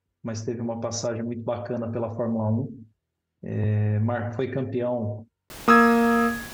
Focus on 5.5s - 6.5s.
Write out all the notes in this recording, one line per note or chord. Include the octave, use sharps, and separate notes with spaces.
A#3 D#6 E6 G#6